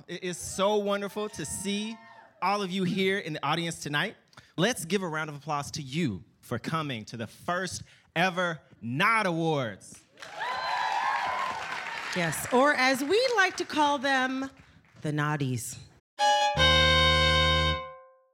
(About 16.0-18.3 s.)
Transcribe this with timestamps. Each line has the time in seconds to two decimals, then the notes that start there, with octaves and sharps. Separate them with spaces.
16.19 D5 G#5
16.57 D#2 C5 F#5